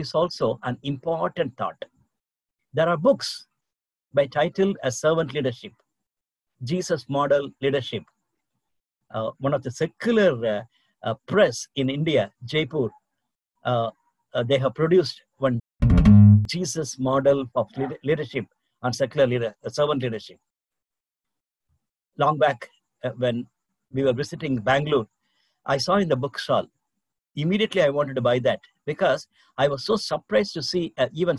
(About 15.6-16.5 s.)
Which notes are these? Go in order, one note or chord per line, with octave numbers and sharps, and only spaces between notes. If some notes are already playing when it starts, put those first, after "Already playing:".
A#2
F2
D#3
G#2